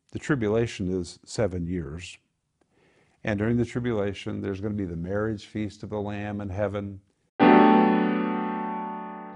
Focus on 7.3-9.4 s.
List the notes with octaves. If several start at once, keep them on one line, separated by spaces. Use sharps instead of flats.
F#3 A3 B3 D4 G4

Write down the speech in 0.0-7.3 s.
the tribulation is seven years. And during the tribulation, there's going to be the marriage feast of the Lamb in heaven,